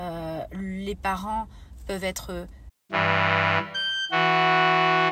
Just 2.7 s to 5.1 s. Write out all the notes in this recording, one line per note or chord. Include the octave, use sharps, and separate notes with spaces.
G2 E3
G6
E3 F#4